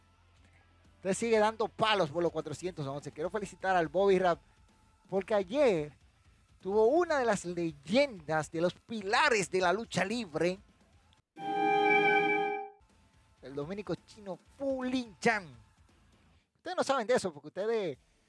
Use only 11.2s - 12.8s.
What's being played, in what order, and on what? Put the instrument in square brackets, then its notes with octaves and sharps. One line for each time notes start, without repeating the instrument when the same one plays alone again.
[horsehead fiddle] G#4 G5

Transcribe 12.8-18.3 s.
el dominico chino Fulin Chan. Ustedes no saben de eso porque ustedes